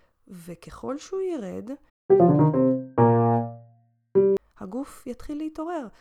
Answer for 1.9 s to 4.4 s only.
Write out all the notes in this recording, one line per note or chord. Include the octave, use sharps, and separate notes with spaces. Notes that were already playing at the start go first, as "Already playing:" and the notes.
G3 G4
F3 F4
D3 D4
D#3 D#4
C3 C4
A#2 A#3
G3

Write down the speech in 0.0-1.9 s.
וככל שהוא ירד,